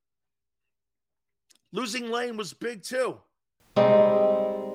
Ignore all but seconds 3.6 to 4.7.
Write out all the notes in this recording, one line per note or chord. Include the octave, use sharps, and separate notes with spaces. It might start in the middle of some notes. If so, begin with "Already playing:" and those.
G3 G#3 C4 D#4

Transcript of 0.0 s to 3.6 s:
Losing Lane was big too.